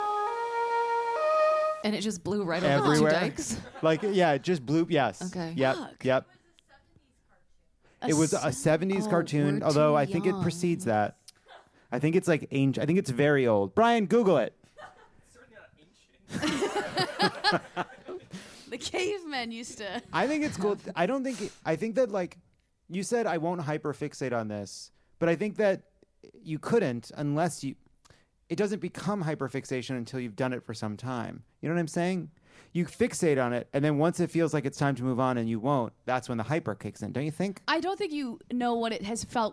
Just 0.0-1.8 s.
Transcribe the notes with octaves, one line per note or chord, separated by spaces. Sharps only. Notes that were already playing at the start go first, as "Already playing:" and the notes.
Already playing: G#4
A#4
D#5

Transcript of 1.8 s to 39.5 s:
And it just blew right over the two everywhere. dykes. Like yeah, it just blew. Yes. Okay. Yep. Fuck. Yep. It was a '70s Oh, cartoon, we're although too I think it young. precedes that. I think it's like ancient. I think it's very old. Brian, Google it. Certainly not ancient. The cavemen used to. I think it's cool. I don't think. It, I think that like you said, I won't hyperfixate on this, but I think that you couldn't unless you. It doesn't become hyperfixation until you've done it for some time. You know what I'm saying? You fixate on it, and then once it feels like it's time to move on, and you won't. That's when the hyper kicks in, don't you think? I don't think you know what it has felt